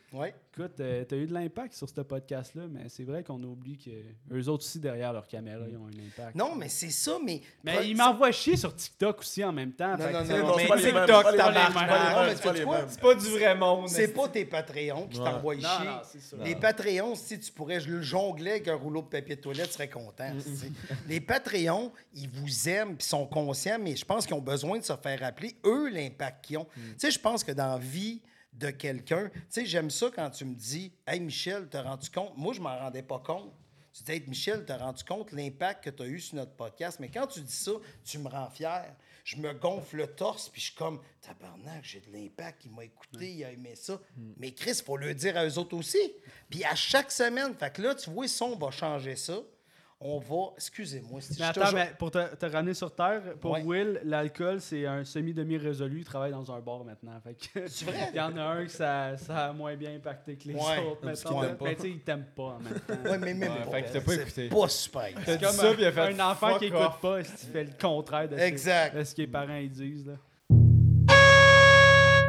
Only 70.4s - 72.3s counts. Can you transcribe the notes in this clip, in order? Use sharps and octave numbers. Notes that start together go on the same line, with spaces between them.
F2 A#2 D#3
C#5